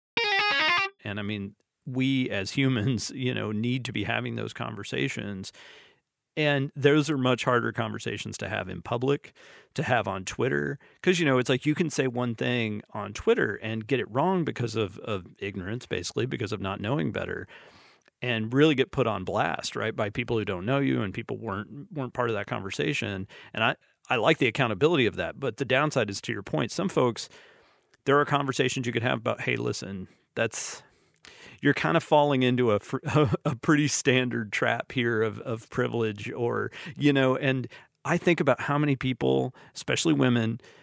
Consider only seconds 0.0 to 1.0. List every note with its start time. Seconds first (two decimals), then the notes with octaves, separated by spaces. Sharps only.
0.18 A#4
0.24 G#4
0.32 G4
0.39 G#4
0.51 C#4
0.59 D#4
0.68 F4
0.77 G4